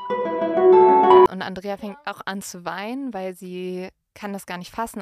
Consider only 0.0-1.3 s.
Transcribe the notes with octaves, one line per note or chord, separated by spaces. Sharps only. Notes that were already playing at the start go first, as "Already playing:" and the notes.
Already playing: B5
B4
E4
E4
F#4
A4
C#4
F#4
B5